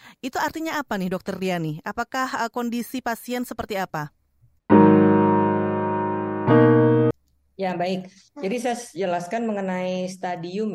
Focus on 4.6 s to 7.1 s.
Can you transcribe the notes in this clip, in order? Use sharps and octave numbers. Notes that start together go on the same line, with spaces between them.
G#2 D#3 F#3
B2 A#3 D#4